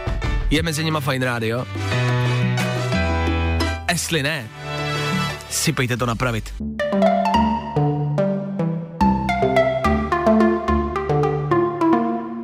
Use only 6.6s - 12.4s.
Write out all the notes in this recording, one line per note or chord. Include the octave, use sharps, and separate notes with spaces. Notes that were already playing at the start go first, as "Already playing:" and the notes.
Already playing: D2
D5
G3
E5
F5
A5
D2 A#5
D3
G3
E3
C2 A5
F5
C3
E5
D2 G4
F4
A3
F4
D2 F4
G4
D3
G4
A2 F4
E4
A#3 F4